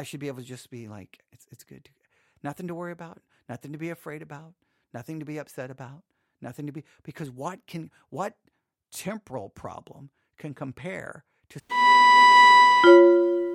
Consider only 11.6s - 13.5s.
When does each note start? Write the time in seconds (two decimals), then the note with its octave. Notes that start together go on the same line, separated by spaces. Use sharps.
11.75 B5
12.84 F4 C#5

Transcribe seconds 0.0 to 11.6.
should be able to just be like, it's, it's good. To, nothing to worry about, nothing to be afraid about, nothing to be upset about, nothing to be, because what can, what temporal problem can compare to